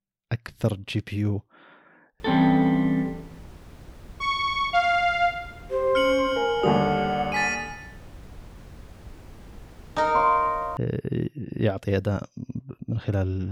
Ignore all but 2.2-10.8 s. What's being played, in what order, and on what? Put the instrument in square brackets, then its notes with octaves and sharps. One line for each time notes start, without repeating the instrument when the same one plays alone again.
[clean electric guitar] E3 G3 C4 C#4 F#4 A4
[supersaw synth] C#6
F5
[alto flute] G4 [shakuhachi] C5
[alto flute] C#4 [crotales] F6 C#7 F#7
[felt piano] A#4 [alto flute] G#5
[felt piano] D#2 D3 G3 [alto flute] D5 [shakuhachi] F#5 [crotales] D#6
[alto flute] G#5 [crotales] A6 B6 D#7
[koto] D#4 A#4
[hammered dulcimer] C#5 F5 C6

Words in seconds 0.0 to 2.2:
أكثر GPU